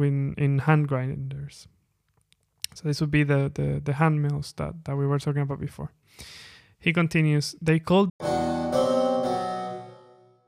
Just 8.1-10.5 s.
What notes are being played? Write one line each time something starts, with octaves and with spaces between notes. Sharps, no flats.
E2 B2 G3 D4 F#4
B2 F#3 C4 G4 D5
B2 F#3 B3